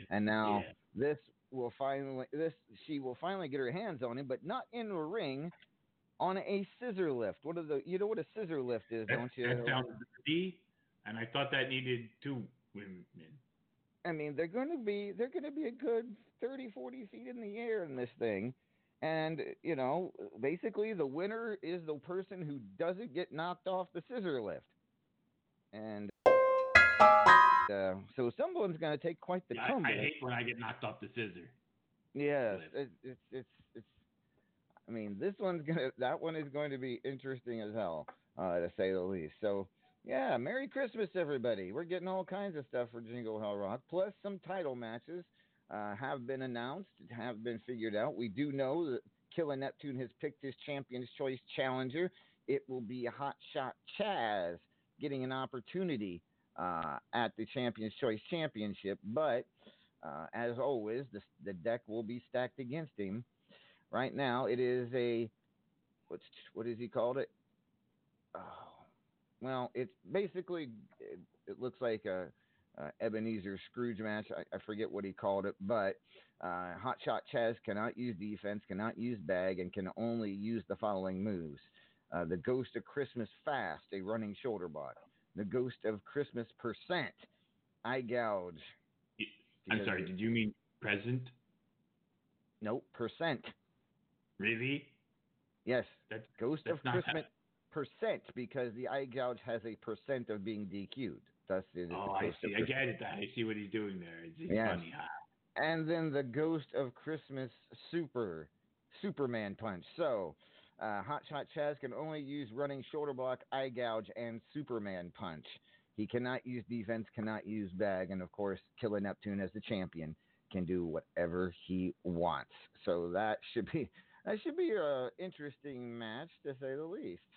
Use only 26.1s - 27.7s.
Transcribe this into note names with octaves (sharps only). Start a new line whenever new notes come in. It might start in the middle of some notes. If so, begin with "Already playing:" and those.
C5
F6 G#6 B6 C7 D#7
D#5 G#5 D6 E6
B5 C6 D#6 G6 G#6 A#6